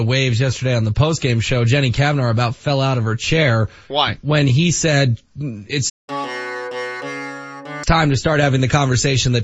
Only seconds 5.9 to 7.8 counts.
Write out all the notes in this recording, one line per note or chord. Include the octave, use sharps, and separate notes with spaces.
C#3
B2
B2
C#3
D3